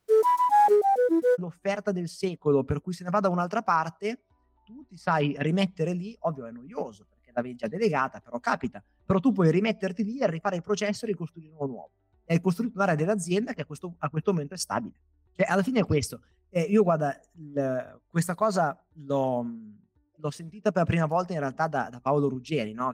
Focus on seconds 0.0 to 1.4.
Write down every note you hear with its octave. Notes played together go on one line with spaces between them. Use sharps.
A4
B5
B5
G#5
G#4
G5
B4
E4
B4